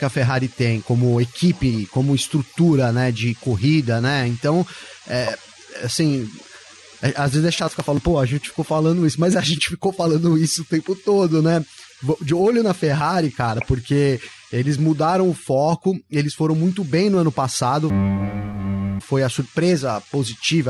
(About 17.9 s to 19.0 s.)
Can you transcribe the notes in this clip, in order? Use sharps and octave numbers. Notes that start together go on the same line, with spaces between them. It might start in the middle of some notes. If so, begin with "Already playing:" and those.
Already playing: G2
G#2
G2